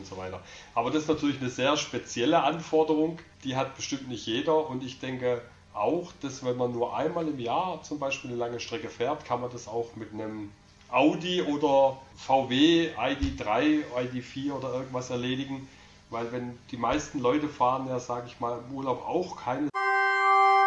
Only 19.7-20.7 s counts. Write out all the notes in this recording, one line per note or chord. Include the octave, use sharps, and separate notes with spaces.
G4 C6